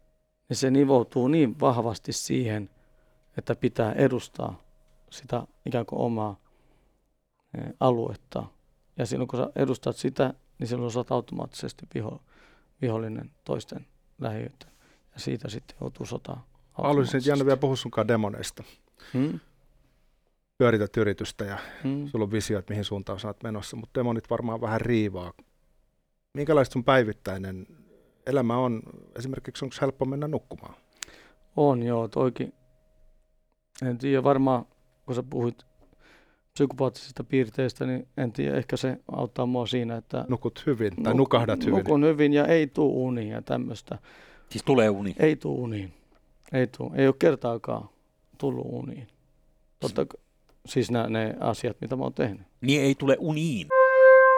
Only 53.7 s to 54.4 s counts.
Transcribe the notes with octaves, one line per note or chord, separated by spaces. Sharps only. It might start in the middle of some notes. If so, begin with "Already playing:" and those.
Already playing: C5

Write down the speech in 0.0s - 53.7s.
niin se nivoutuu niin vahvasti siihen, että pitää edustaa sitä ikään kuin omaa eh, aluetta. Ja silloin kun sä edustat sitä, niin silloin sä oot automaattisesti viho, vihollinen toisten lähiöiden. Ja siitä sitten joutuu sotaan. Haluaisin, että Janne vielä puhua sunkaan demoneista. Hmm? Pyörität yritystä ja Hmm? sulla on visio, että mihin suuntaan sä oot menossa, mutta demonit varmaan vähän riivaa. Minkälaista sun päivittäinen elämä on? Esimerkiksi onko helppo mennä nukkumaan? On joo, toikin. En tiedä, varmaan kun sä puhuit psykopaattisista piirteistä, niin en tiedä, ehkä se auttaa mua siinä, että Nukut hyvin tai nuk- nukahdat hyvin? Nukun hyvin ja ei tuu uniin ja tämmöistä. Siis tulee uni. Ei tuu uniin. Ei tuu. Ei ole kertaakaan tullut uniin. Totta, siis nämä ne asiat, mitä mä oon tehnyt. Niin ei tule uniin.